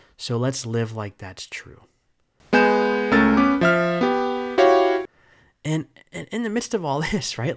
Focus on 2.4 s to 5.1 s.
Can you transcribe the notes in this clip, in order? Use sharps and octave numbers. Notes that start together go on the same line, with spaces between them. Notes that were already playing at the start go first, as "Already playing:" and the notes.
G#3 B3 G#5 G6 E7
C#2 A3 C#4 A#4 E6 A6
B3 C#4 B4 D6
F3 E5 F6
B3 G4
E4 F#4 G4 C#5 F5